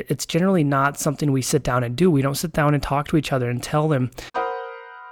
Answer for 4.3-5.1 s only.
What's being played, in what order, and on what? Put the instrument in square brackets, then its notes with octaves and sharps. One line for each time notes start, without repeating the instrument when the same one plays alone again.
[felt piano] A#4 C5 F#5 B5 D#6 G6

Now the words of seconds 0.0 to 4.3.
it's generally not something we sit down and do. We don't sit down and talk to each other and tell them